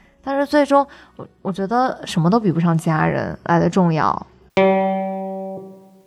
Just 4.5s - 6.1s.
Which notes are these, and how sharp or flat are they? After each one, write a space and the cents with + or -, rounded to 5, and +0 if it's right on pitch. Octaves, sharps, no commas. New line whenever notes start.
G3 -40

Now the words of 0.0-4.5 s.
但是最终我我觉得什么都比不上家人来的重要。